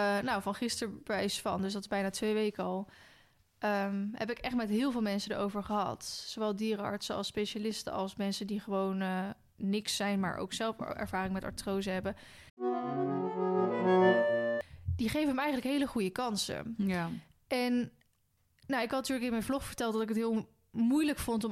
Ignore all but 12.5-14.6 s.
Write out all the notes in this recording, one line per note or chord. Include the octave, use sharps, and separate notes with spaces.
B3 F#4
F4
C#3 F4
F#4
F#3 G#4
A4
F#3
G#4
A#2 G#4
B4
F#3
C#5
A#2 D5
A#2